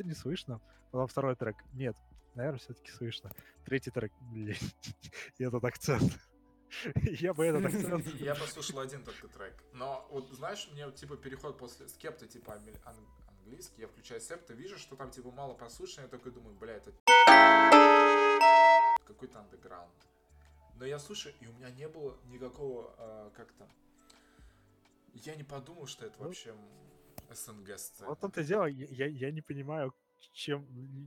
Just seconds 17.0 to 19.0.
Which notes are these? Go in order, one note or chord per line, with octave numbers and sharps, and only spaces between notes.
B4 A#5 C#7 G7
C#3 A3 E4 G4 G6 B6
D4 G#4 A4
E5 A#5